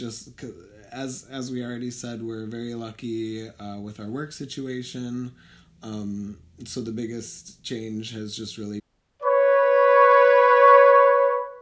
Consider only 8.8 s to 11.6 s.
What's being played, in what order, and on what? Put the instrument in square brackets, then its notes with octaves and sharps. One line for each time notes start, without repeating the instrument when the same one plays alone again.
[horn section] B4 C#5